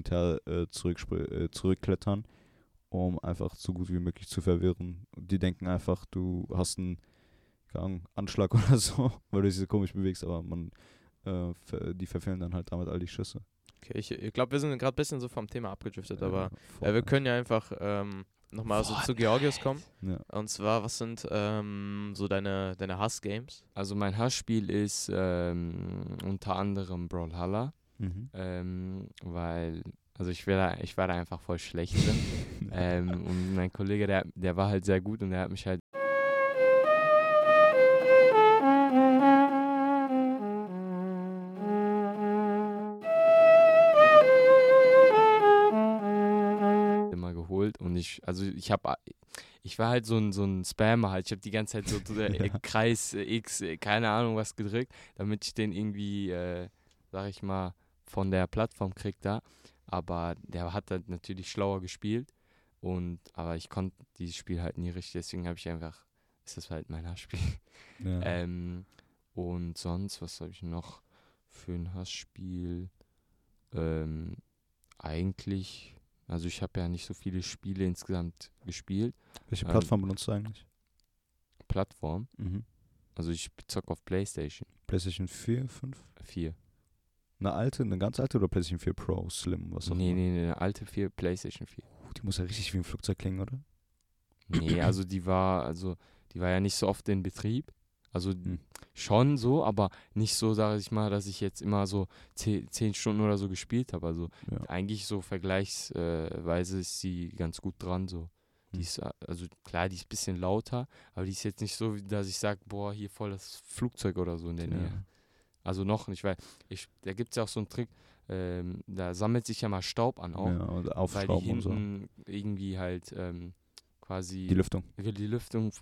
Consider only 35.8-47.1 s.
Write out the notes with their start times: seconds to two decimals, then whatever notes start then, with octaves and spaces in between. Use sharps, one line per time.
35.98 C#5
36.57 C5
36.87 D#5
37.46 D#5
37.76 C5
38.05 C5
38.35 A4
38.64 C#4
38.93 C4
39.23 C#4
39.53 C#4
40.11 C4
40.41 G#3
40.71 F#3
41.59 G#3
42.18 G#3
43.07 E5
43.96 D#5
44.24 C5
45.13 A4
45.43 G#4
45.73 A3
46.02 G#3
46.61 G#3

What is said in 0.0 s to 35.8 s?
und her äh, zurückspr- äh, zurückklettern, um einfach so gut wie möglich zu verwirren. Die denken einfach, du hast einen Ahnung, Anschlag oder so, weil du dich so komisch bewegst, aber man, äh, ver- die verfehlen dann halt damit all die Schüsse. Okay, ich, ich glaube, wir sind gerade ein bisschen so vom Thema abgedriftet, aber voll. äh, wir können ja einfach ähm, nochmal so zu Georgios kommen. Ja. Und zwar, was sind ähm, so deine, deine Hass-Games? Also mein Hassspiel ist ähm, unter anderem Brawlhalla, Mhm. ähm, weil, also ich, da, ich war da einfach voll schlecht drin. ähm, und mein Kollege, der, der war halt sehr gut und der hat mich halt